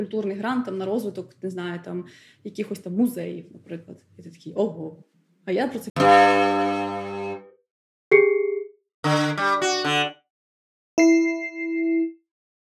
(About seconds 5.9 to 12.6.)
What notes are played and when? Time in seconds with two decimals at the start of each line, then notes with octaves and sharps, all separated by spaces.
5.96 E2 G2
8.12 G4 G#4 C7 C#7
9.04 D3
9.37 G3
9.62 F#4
9.85 D3
10.98 E4 C7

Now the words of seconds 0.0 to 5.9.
культурний грант там на розвиток, не знаю, там якихось там музеїв, наприклад, і ти такий ого. А я про це